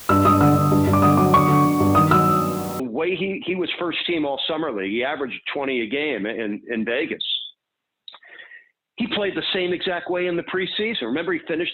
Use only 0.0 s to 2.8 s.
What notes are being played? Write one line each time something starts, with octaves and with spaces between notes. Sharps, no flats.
G2 E6
G2 D#6
D3 E6
D3
G2
G2
D6
D3 D#6
F#3 D6
D3 C#6
D3
D3
G2
D#3 D#6
F#3 E6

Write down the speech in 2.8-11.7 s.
way he, he was first team all summer league, he averaged 20 a game in, in Vegas he played the same exact way in the preseason. Remember, he finished